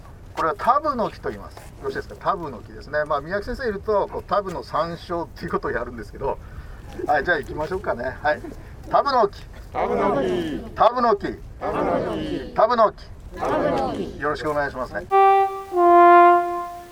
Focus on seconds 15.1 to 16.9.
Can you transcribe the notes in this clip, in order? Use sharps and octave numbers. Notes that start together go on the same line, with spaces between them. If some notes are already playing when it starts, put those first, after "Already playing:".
Already playing: G4
F4